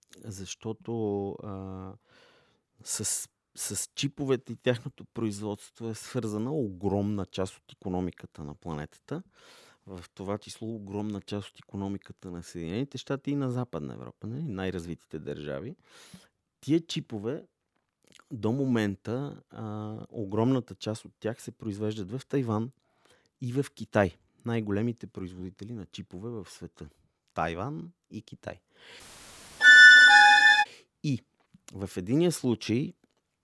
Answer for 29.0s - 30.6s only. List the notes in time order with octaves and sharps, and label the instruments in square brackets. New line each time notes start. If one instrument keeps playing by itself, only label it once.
[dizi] F#6 [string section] A6
[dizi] G#5